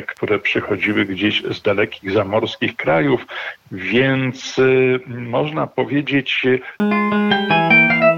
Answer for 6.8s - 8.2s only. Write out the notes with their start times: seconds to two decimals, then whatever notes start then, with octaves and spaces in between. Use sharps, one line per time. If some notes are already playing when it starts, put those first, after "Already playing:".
Already playing: G#3
6.91 F4
7.12 G#3
7.31 G3 G5
7.50 E3 G#5
7.70 A#3 G5
7.89 E3 F5
8.02 E5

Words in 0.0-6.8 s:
które przychodziły gdzieś z dalekich zamorskich krajów, więc y, można powiedzieć,